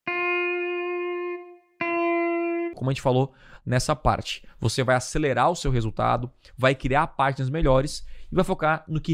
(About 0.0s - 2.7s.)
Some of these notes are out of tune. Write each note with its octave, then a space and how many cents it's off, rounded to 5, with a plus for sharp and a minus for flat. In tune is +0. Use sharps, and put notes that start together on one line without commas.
F4 +20
F4 -45